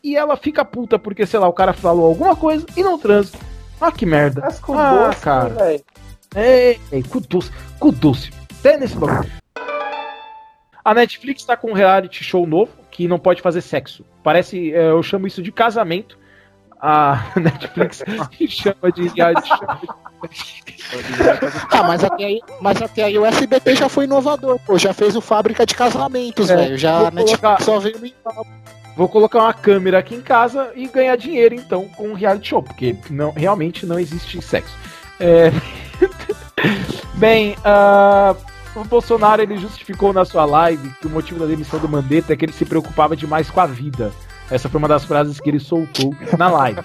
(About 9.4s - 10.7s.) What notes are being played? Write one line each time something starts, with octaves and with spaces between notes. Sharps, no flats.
B4
D5
G#5
A5